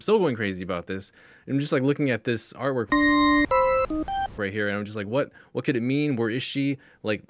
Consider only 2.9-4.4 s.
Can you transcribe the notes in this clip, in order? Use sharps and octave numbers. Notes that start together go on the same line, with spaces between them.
D4 C6 A#6
C5 B5 E6
D#4
G5